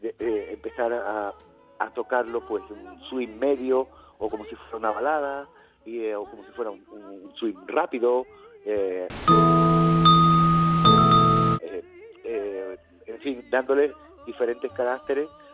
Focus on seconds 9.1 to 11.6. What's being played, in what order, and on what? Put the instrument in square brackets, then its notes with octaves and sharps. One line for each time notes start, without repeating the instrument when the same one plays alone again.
[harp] E3 B3 E4 A4 [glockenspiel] D#6
[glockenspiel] D#6
[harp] B2 A3 E4 A4 [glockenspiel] D#6
[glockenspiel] E6
D#6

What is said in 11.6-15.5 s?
eh, eh, en fin dándole diferentes caracteres